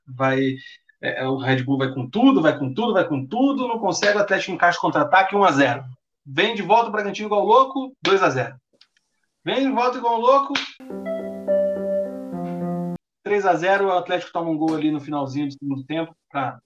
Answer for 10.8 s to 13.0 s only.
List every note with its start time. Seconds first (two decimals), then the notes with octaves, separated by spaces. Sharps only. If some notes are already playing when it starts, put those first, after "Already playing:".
Already playing: C4
10.90 G3
11.06 E5
11.19 G3
11.48 G3 D5
11.76 G3
12.05 C4
12.32 F3
12.61 F3